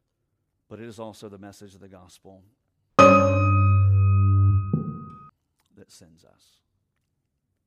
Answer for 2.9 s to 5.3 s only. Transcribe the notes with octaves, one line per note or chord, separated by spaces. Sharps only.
G2 C#4 C5 D5 D#6